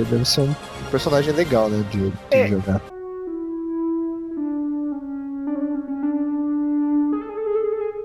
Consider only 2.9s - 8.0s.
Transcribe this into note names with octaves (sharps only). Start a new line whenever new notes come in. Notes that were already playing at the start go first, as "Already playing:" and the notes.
Already playing: F#4
E4
E4
D4
C#4
D4
C#4
D4
C#4
C#4
D4
G#4
A4
G#4
A4
G#4
A4
G#4
A4
G#4